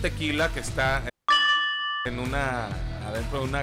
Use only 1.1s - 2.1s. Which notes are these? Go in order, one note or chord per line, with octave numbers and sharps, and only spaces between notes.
D6 A6 F#7